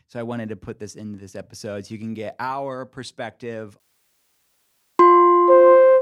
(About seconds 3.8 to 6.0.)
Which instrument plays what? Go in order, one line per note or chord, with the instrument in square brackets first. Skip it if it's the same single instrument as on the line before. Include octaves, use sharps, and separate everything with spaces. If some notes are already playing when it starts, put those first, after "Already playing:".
[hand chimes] F4 C6
[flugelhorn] C5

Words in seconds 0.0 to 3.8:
So I wanted to put this into this episode so you can get our perspective